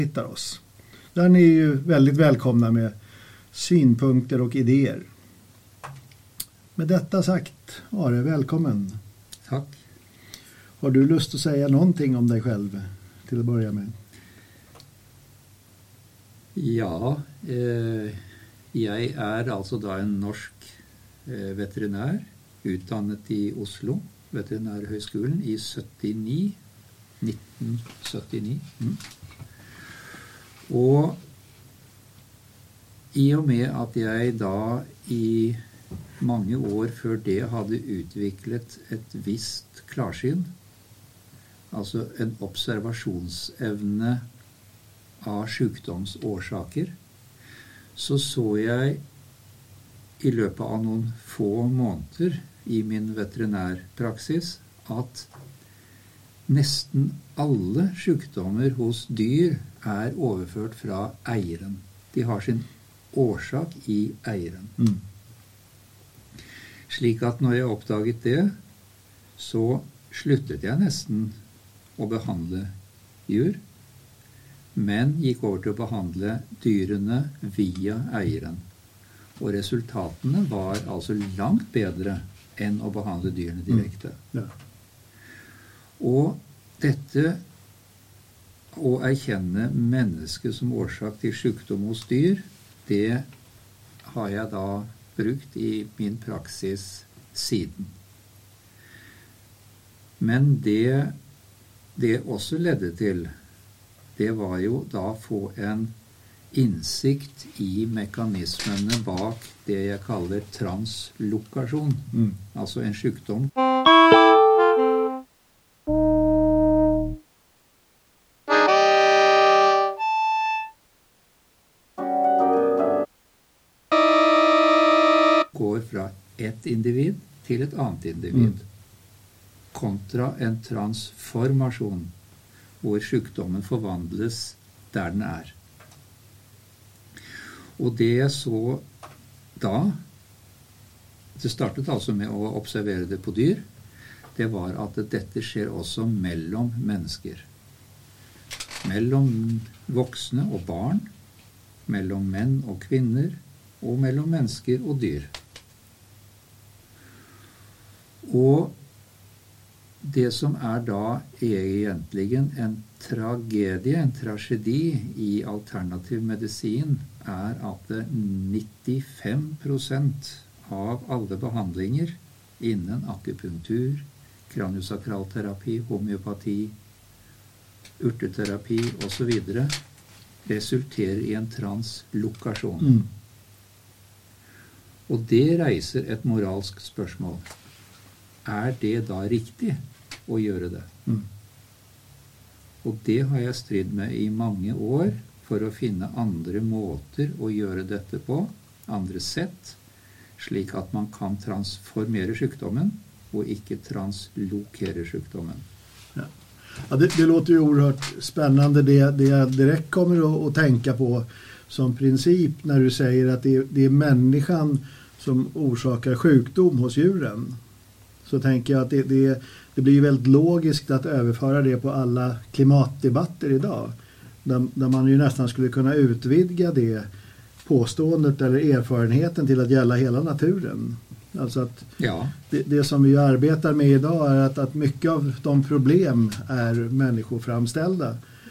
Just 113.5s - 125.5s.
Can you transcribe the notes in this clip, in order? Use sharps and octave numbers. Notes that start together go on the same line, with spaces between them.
C4
E4 C#6
A4 G5 D6
F4
C4
D#1 D#4
D4 D#4 G#4
G4 D5 D#5
A5
G3 C#4 F#4
F#5
F#2 D#4 D5 G5
B2 G#5
G2 D3 E5 G#5
D#4 E4 D5 D#5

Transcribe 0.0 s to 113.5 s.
hittar oss. Där ni är ju väldigt välkomna med synpunkter och idéer. Med detta sagt, Are, välkommen. Tack. Har du lust att säga någonting om dig själv till att börja med? Ja, eh, jeg er altså da en norsk veterinær, utdannet i Oslo, Veterinærhøgskolen, i 79. 1979. Mm. Og i og med at jeg da i mange år før det hadde utviklet et visst klarsyn, altså en observasjonsevne av sykdomsårsaker, så så jeg i løpet av noen få måneder i min veterinærpraksis at nesten alle sykdommer hos dyr er overført fra eieren. De har sin årsak i eieren. Mm. Slik at når jeg oppdaget det, så sluttet jeg nesten å behandle dyr, men gikk over til å behandle dyrene via eieren. Og resultatene var altså langt bedre enn å behandle dyrene direkte. Ja. Og dette å erkjenne mennesket som årsak til sykdom hos dyr, det har jeg da brukt i min praksis siden. Men det det også ledde til, det var jo da å få en innsikt i mekanismene bak det jeg kaller translokasjon. Mm. Altså en sykdom